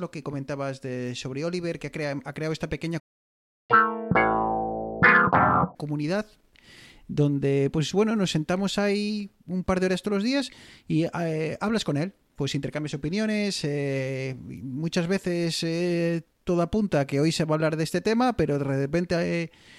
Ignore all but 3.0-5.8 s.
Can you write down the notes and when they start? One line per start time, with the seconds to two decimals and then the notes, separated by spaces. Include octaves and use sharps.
3.70 A3 E4 A4 A#4 F5
4.15 A1 A2 C#5 F5 F#5
5.03 F3 G#3 A#3 B3 F4
5.33 F2 G#2 B2 D3 G3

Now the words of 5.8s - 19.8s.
comunidad donde, pues bueno, nos sentamos ahí un par de horas todos los días y eh, hablas con él, pues intercambias opiniones, eh, muchas veces eh, todo apunta que hoy se va a hablar de este tema, pero de repente eh,